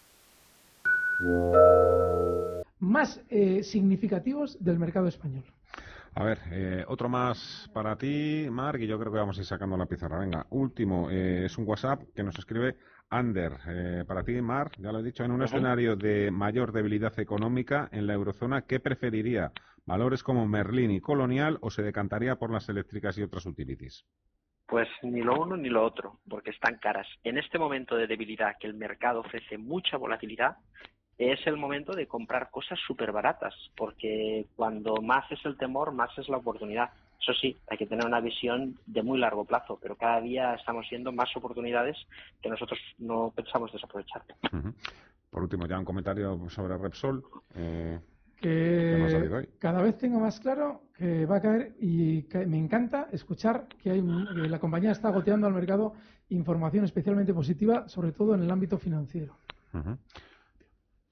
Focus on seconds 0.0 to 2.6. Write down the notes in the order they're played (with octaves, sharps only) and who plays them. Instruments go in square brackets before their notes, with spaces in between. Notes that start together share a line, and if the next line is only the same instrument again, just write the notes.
[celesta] F#6
[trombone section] F2
[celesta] A#4 D#5 E6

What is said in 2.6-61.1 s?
más eh, significativos del mercado español. A ver, eh, otro más para ti, Mark, y yo creo que vamos a ir sacando la pizarra. Venga, último, eh, es un WhatsApp que nos escribe Ander. para ti, Mark, ya lo he dicho, en un escenario de mayor debilidad económica en la eurozona, ¿qué preferiría? ¿Valores como Merlin y Colonial o se decantaría por las eléctricas y otras utilities? Pues ni lo uno ni lo otro, porque están caras. En este momento de debilidad que el mercado ofrece mucha volatilidad, es el momento de comprar cosas súper baratas, porque cuando más es el temor, más es la oportunidad. Eso sí, hay que tener una visión de muy largo plazo, pero cada día estamos viendo más oportunidades que nosotros no pensamos desaprovechar. Por último, ya un comentario sobre Repsol. Eh, que cada vez tengo más claro que va a caer y me encanta escuchar que, hay, la compañía está goteando al mercado información especialmente positiva, sobre todo en el ámbito financiero.